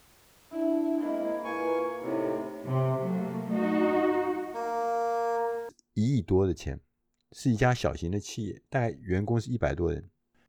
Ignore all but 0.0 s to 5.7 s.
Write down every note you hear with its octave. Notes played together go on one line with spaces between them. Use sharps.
D4 E4
G#3 A#3 C4 E4 D#5
A#2 E4 B4 G#5 C#6
A2 C3 D#4 E4
C3
F#3 A3 A#3
D#4 F#4
A#3